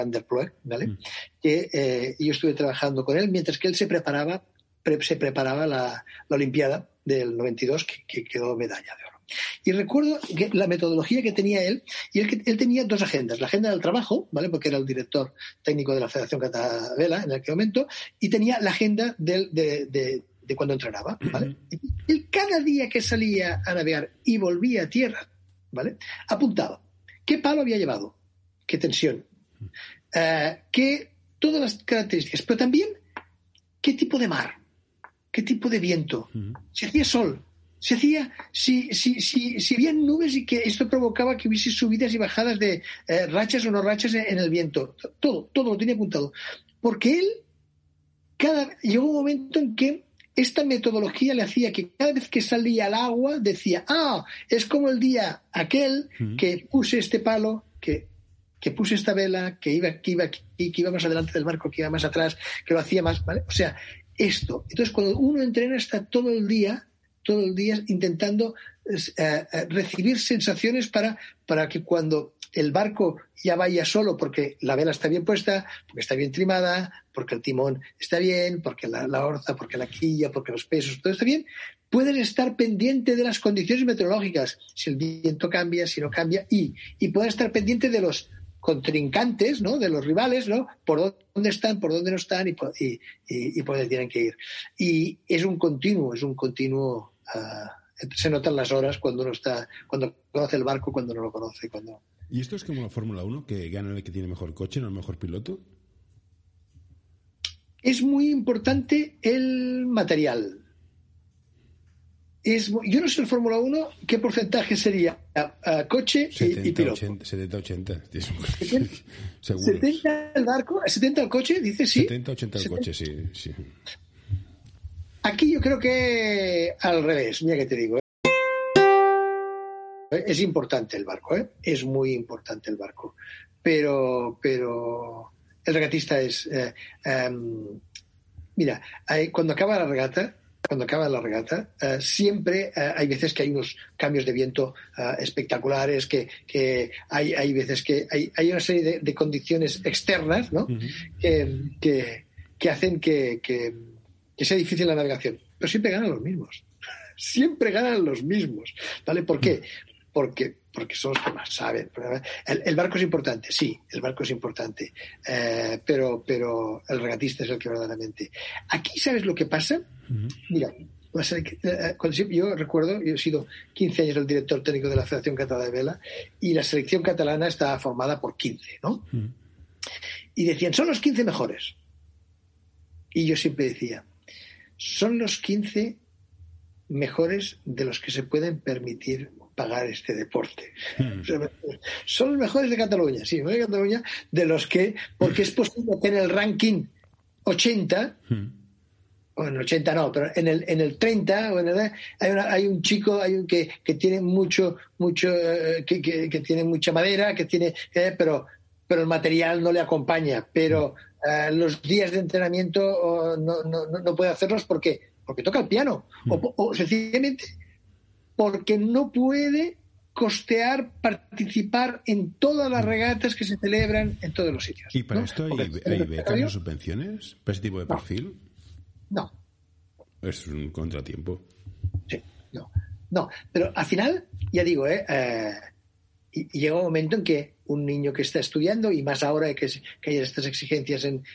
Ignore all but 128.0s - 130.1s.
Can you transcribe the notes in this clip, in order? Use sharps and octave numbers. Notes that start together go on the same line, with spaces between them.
C5
G4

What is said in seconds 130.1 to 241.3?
¿eh? es importante el barco, ¿eh? es muy importante el barco. Pero, pero el regatista es. Eh, em, mira, cuando acaba la regata, cuando acaba la regata, eh, siempre eh, hay veces que hay unos cambios de viento espectaculares, que, que hay, hay, veces que hay, hay una serie de, condiciones externas ¿no? que, que, que, hacen que, que, sea difícil la navegación. Pero siempre ganan los mismos. siempre ganan los mismos. ¿Vale? ¿Por qué? Porque, porque son los que más saben. El, barco es importante, sí, el barco es importante, pero, pero el regatista es el que verdaderamente. Aquí, ¿sabes lo que pasa? Mira, eh, yo recuerdo, yo he sido 15 años el director técnico de la Federación Catalana de Vela y la selección catalana está formada por 15, ¿no? Y decían, son los 15 mejores. Y yo siempre decía, son los 15 mejores de los que se pueden permitir pagar este deporte. son los mejores de Cataluña, sí, de Cataluña, de los que, porque es posible tener el ranking 80 o en el 80 no, pero en el, en el 30 o en el, hay, hay un chico hay un que, que tiene mucho, mucho eh, que, que, tiene mucha madera, que tiene, eh, pero, pero el material no le acompaña. Pero eh, los días de entrenamiento no, no, no, puede hacerlos porque, porque toca el piano. O, mm. o, sencillamente porque no puede costear participar en todas las regatas que se celebran en todos los sitios. ¿Y para esto hay, hay becas o subvenciones? ¿Para ese tipo de perfil? No. Es un contratiempo. Sí, no. No, pero al final, ya digo, ¿eh? eh y, llega un momento en que un niño que está estudiando, y más ahora que, que hay estas exigencias en,